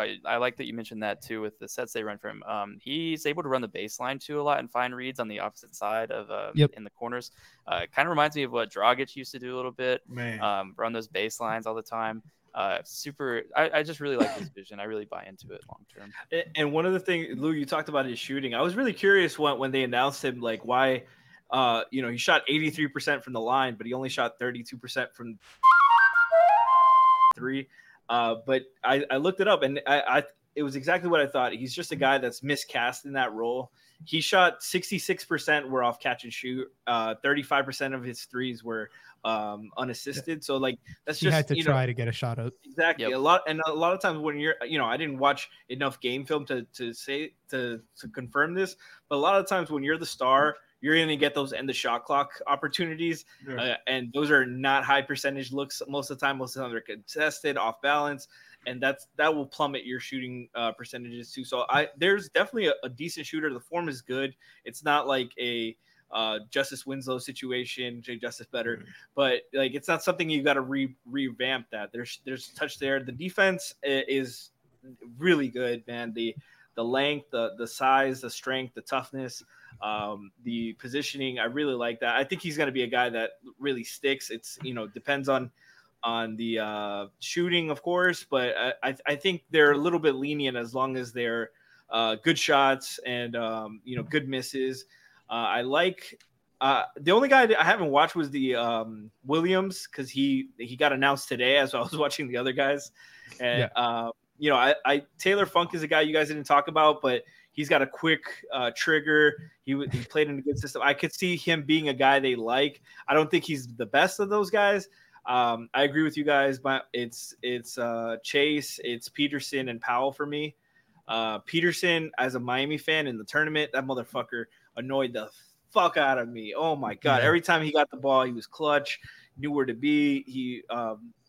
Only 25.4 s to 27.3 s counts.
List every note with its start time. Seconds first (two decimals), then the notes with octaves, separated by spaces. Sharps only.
25.64 C6
25.71 F6
25.80 C#6
25.89 A#5
25.98 G6
26.14 F6
26.32 E5
26.41 F5
26.49 G#5
26.57 A#5
26.66 C6